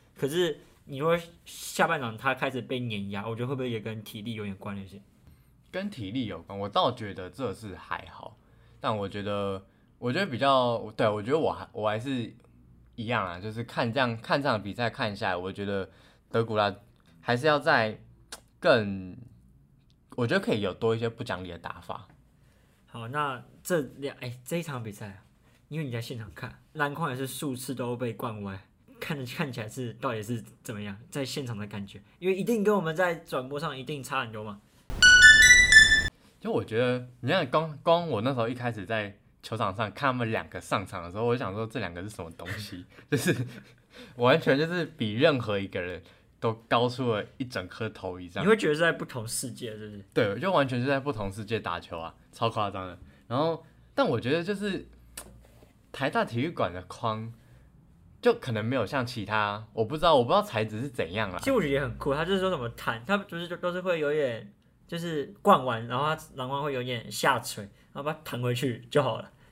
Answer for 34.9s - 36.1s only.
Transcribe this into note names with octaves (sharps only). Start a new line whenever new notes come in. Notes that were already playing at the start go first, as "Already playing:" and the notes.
F#6
A6
B6
A6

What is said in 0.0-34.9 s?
可是你说下半场他开始被碾压，我觉得会不会也跟体力有点关联性？跟体力有关，我倒觉得这是还好。但我觉得，我觉得比较对我觉得我还我还是一样啊，就是看这样看这样的比赛看下来，我觉得德古拉还是要在更，我觉得可以有多一些不讲理的打法。好，那这两哎这一场比赛啊，因为你在现场看，篮筐也是数次都被灌歪。看着看起来是到底是怎么样，在现场的感觉，因为一定跟我们在转播上一定差很多嘛。